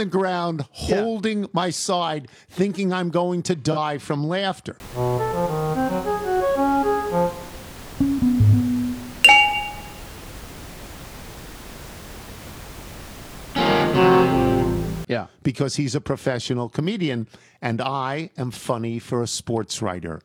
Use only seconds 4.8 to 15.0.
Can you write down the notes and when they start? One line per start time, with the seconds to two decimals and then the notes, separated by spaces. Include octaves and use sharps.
4.93 B2
5.19 A4
5.33 F3
5.48 D#3
5.75 C4
5.89 F#3
6.06 G#4
6.23 F#4
6.41 C#5
6.57 C#4
6.84 G#4
7.12 F3
8.00 C#4
8.22 B3
8.40 G#2
8.53 B3
9.24 G#5 F7
13.56 F2 D3 D#3 G3 A#3 C#4
13.94 C3 D#3 F3 F#3 A3
14.30 A1 F2 G3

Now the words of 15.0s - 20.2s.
Yeah. Because he's a professional comedian, and I am funny for a sports writer.